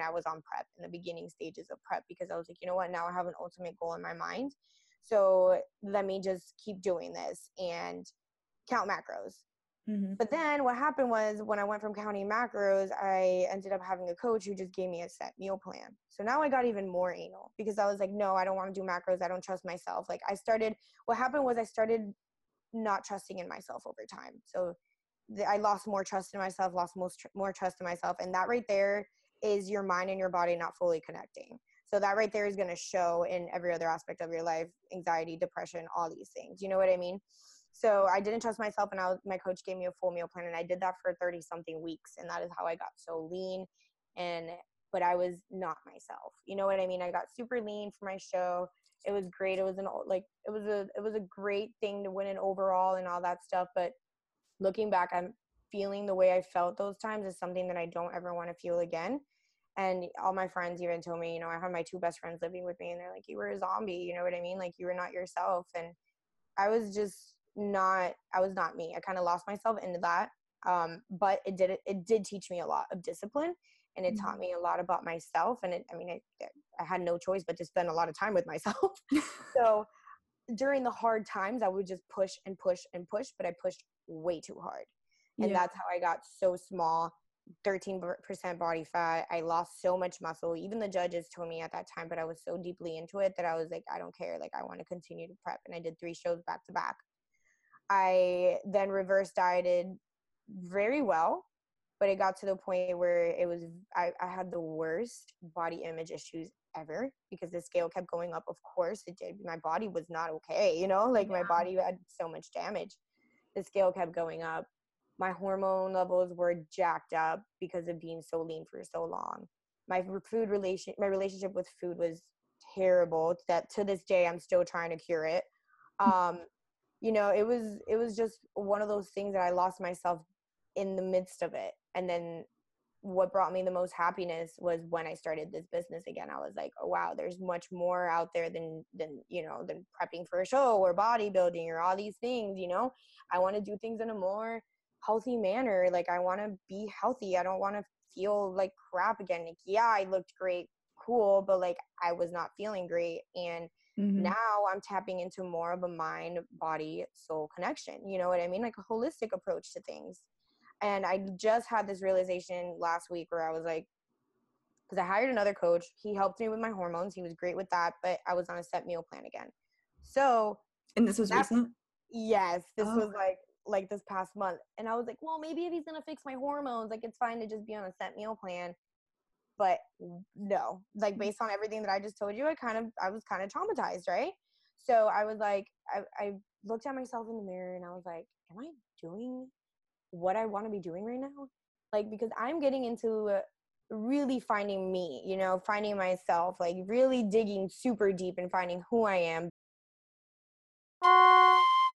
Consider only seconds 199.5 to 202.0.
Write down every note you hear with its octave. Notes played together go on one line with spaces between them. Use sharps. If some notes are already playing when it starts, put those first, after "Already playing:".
F#4 C6